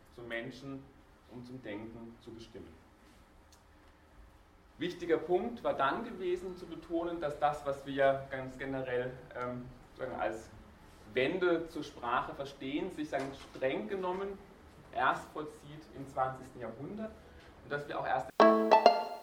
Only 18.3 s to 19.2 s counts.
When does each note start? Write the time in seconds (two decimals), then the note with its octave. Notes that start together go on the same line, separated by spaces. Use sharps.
18.40 A3 E4
18.71 E5 A5
18.86 F5